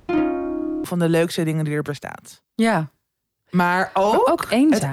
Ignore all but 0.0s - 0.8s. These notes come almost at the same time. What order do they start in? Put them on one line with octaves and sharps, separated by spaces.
F4 D#4 C#4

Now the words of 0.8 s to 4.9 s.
van de leukste dingen die er bestaat. Ja. Maar ook, Maar ook eenzaam.